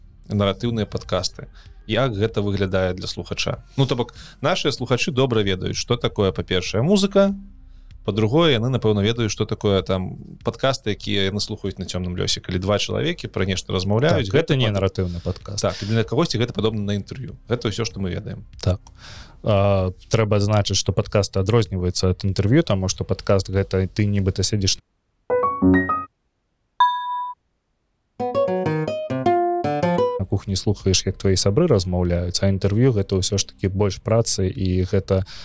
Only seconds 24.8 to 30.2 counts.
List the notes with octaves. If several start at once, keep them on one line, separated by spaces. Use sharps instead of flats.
B4
C#6
F#2
A#6
D#6
B5
B3
C#5
F#3
D#3
D#5
C3
F4
D3
F3
B4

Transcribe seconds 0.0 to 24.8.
наратыўныя падкасты як гэта выглядае для слухача? Ну то бок наши слухачы добра ведаюць что такое па-першая музыка по-другое яны напэўна ведаюць что такое там подкасты якія яны слухаюць на цёмным лёсе калі два чалавекі пра нешта размаўляюць так, гэта не наратыўны падказ так для кагосьці гэта падобна на інтэрв'ю гэта ўсё што мы ведаем. Так. А, трэба значыць что падкасты адрозніваецца ад інтэрв'ю таму что подкаст гэта ты нібыта сядзіш